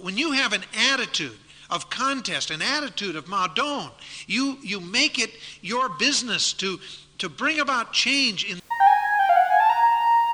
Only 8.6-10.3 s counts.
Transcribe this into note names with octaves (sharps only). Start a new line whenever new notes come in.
A#5
G5
G#5
G#5
G5
F5
F#5
G#5
A5
A#5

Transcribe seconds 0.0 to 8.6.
when you have an attitude of contest, an attitude of madon, you, you make it your business to, to bring about change in